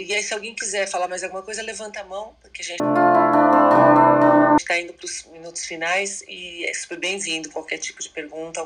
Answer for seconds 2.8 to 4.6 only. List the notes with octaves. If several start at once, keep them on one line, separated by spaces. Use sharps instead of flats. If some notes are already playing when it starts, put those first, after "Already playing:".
Already playing: C3 F3 A3 D4
F4
E4
D4
C4
C3 E3 G3 D4
C4
D4